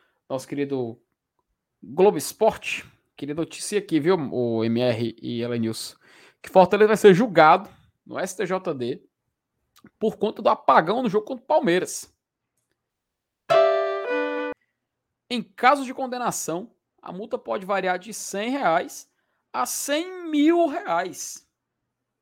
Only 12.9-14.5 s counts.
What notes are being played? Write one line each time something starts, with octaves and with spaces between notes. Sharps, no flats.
G4 D5 E5 F5
D4 B4